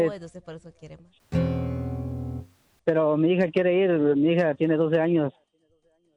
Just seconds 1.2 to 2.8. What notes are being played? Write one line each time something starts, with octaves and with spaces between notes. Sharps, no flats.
E2 B2 C4 C#4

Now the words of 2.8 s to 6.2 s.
Pero mi hija quiere ir, mi hija tiene 12 años.